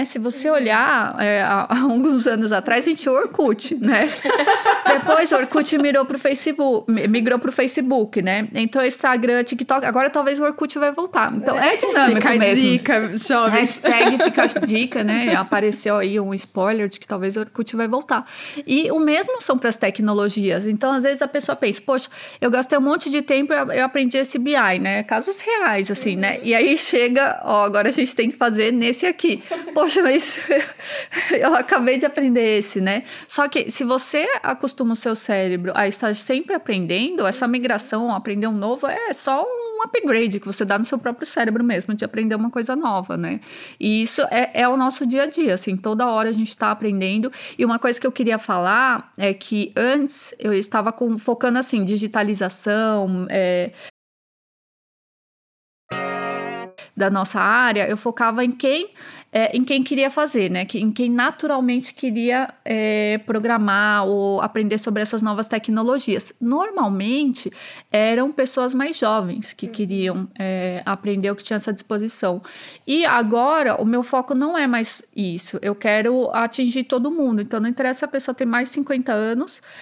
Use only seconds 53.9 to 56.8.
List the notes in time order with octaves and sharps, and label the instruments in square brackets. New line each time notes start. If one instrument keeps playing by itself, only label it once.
[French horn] C#3 [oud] F#3 [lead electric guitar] A#3 [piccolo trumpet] D#5